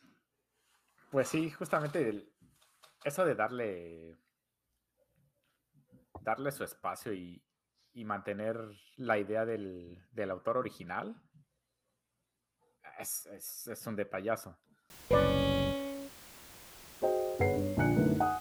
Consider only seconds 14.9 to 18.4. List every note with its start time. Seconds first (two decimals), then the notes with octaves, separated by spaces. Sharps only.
15.11 F#1 C2 C#4 B4 D5
17.02 F#4 G#4 C5 D#5 G5
17.39 G1 G#4 B4 C#5 F#5 C7
17.56 G2 C#5
17.77 A#1 D3 F3 G#5 F#6 C#7
17.95 F#2 D3 A3 B3 D#4 E4
18.20 F#5 G#5 D#6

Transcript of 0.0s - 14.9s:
Pues sí, justamente eso de darle darle su espacio y, mantener la idea del, autor original es, es, un de payaso.